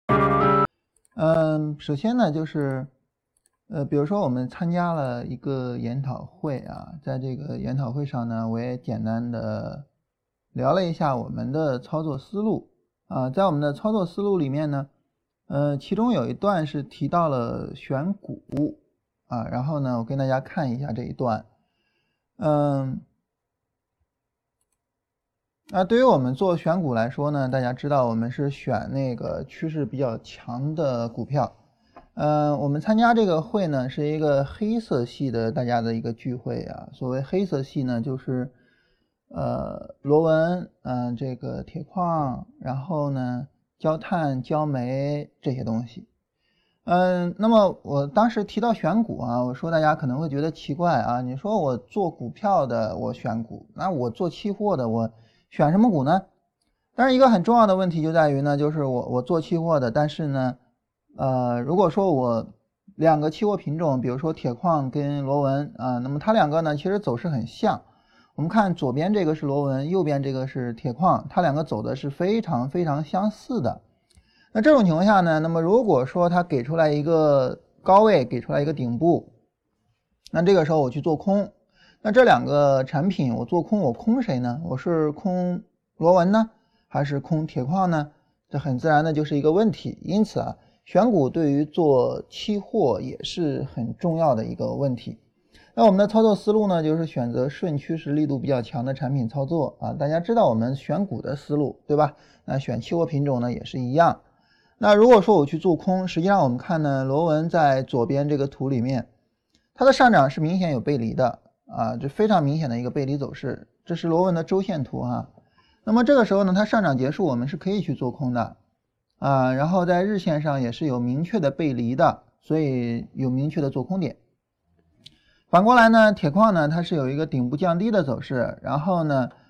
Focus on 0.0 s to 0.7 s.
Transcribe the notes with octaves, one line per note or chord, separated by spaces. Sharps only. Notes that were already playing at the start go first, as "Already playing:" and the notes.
C#2 C#3 G3 D6
D6
D6
C#3 G3 E6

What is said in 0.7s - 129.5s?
嗯，首先呢，就是，呃，比如说我们参加了一个研讨会啊，在这个研讨会上呢，我也简单的聊了一下我们的操作思路啊，在我们的操作思路里面呢，呃，其中有一段是提到了选股啊，然后呢，我跟大家看一下这一段，嗯。那对于我们做选股来说呢，大家知道我们是选那个趋势比较强的股票。呃，我们参加这个会呢，是一个黑色系的大家的一个聚会啊。所谓黑色系呢，就是呃螺纹，嗯，这个铁矿，然后呢焦炭、焦煤这些东西。嗯，那么我当时提到选股啊，我说大家可能会觉得奇怪啊，你说我做股票的我选股，那我做期货的我。选什么股呢？但是一个很重要的问题就在于呢，就是我我做期货的，但是呢，呃，如果说我两个期货品种，比如说铁矿跟螺纹啊，那么它两个呢其实走势很像。我们看左边这个是螺纹，右边这个是铁矿，它两个走的是非常非常相似的。那这种情况下呢，那么如果说它给出来一个高位，给出来一个顶部，那这个时候我去做空。那这两个产品，我做空，我空谁呢？我是空螺纹呢，还是空铁矿呢？这很自然的就是一个问题。因此啊，选股对于做期货也是很重要的一个问题。那我们的操作思路呢，就是选择顺趋势力度比较强的产品操作啊。大家知道我们选股的思路对吧？那选期货品种呢也是一样。那如果说我去做空，实际上我们看呢，螺纹在左边这个图里面，它的上涨是明显有背离的。啊，这非常明显的一个背离走势，这是螺纹的周线图哈。那么这个时候呢，它上涨结束，我们是可以去做空的啊。然后在日线上也是有明确的背离的，所以有明确的做空点。反过来呢，铁矿呢，它是有一个顶部降低的走势，然后呢，